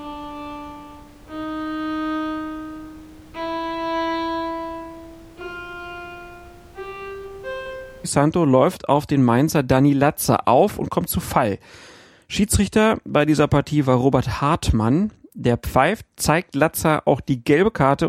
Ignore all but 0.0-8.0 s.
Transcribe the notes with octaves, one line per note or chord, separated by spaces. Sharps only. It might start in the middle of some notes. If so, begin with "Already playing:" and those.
Already playing: D4
D#4
E4
F4
G4
C5